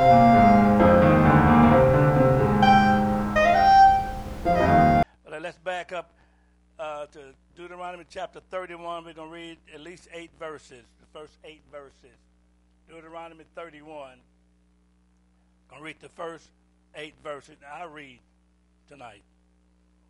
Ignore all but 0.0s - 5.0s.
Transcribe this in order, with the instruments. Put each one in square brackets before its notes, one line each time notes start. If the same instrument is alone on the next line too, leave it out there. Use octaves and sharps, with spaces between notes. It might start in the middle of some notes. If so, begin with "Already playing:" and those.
Already playing: [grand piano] C3 C4 [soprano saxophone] F5
[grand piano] A#2 A#3
G#2 G#3
F2 F3
D#2 D#3
D2 D3
A#2 A#3
A#3
C3 C4
D3 D4
C3 C4
G#2 G#3
[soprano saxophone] G5
D#5
F5
G5
[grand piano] F3 [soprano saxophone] F5
[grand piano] G3
[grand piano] F2 F3 [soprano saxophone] D#5
[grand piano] D#2 D#3 [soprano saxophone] F5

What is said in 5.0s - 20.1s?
But uh, let's back up uh, to Deuteronomy chapter 31. We're going to read at least eight verses, the first eight verses. Deuteronomy 31. I'm going to read the first eight verses. I read tonight.